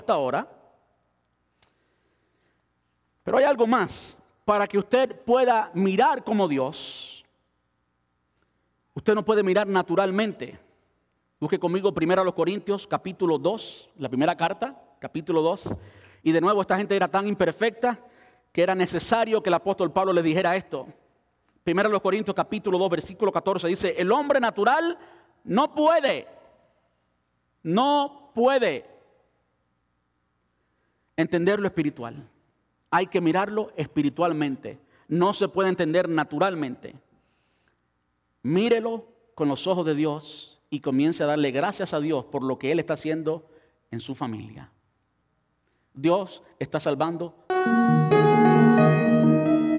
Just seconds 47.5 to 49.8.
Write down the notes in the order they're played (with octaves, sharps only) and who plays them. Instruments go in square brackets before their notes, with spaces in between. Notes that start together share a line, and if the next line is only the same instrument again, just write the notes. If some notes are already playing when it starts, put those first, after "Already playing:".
Already playing: [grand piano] F#4
[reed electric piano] A#3
D#3
[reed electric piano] D#3 [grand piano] G#4
[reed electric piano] A#3
[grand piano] F#4
[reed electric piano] A#3
[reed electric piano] D#3 [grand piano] D#5
[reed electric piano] A#3
D#4
[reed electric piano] D#4 [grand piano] E5